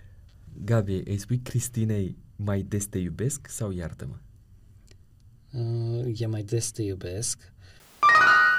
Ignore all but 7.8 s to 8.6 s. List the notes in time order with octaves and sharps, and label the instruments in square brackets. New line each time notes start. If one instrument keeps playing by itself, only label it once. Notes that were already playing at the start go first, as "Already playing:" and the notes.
[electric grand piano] D6
A#6
D#6
F#6
F6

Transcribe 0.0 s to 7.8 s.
Gabi, îi spui Cristinei mai des te iubesc sau iartă-mă? Uh, e mai des te iubesc,